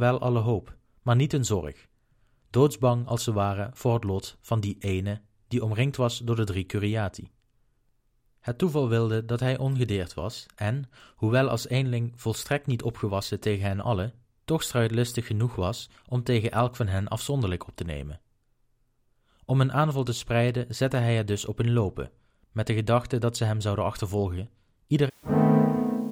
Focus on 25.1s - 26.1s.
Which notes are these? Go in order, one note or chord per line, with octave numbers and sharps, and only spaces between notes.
D#3 A3 B3 C4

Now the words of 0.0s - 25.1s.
wel alle hoop, maar niet hun zorg, doodsbang als ze waren voor het lot van die ene die omringd was door de drie curiati. Het toeval wilde dat hij ongedeerd was en, hoewel als eenling volstrekt niet opgewassen tegen hen allen, toch strijdlustig genoeg was om tegen elk van hen afzonderlijk op te nemen. Om een aanval te spreiden zette hij het dus op in lopen, met de gedachte dat ze hem zouden achtervolgen, ieder